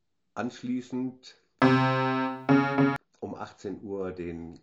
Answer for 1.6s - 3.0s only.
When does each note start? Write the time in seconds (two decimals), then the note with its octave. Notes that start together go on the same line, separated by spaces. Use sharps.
1.62 C3
2.49 C#3
2.78 C#3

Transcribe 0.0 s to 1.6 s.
anschließend